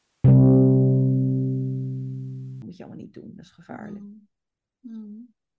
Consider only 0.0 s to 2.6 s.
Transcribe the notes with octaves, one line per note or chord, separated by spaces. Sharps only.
C3 G3